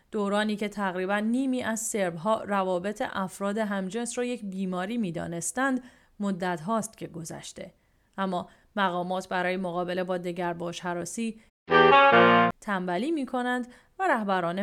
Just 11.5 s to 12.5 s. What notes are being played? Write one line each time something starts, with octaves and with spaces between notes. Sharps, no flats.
E2 G4
C#4
A#2 F3